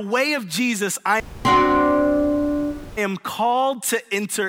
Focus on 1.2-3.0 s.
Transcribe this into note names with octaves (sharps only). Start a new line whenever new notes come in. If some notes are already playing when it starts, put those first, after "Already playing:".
C4 D4 F#4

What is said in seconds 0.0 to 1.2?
way of Jesus, I